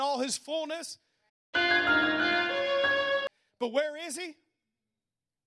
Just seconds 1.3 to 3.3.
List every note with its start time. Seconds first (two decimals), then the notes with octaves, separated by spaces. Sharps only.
1.54 F4 F#6
1.71 G#6
1.87 D#4 F6
2.03 G#6
2.20 F4 F#6
2.51 C#5
2.84 G#6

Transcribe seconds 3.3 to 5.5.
But where is he?